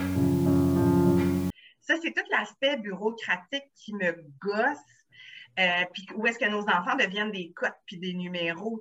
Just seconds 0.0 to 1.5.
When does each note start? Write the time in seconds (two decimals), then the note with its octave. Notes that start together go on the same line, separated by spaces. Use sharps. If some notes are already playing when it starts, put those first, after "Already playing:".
Already playing: F#2
0.15 C#3 F3
0.46 F#2
0.76 C#3 F3
1.06 F#2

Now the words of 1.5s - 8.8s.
ça, c'est tout l'aspect bureaucratique qui me gosse. Euh, puis où est-ce que nos enfants deviennent des codes puis des numéros.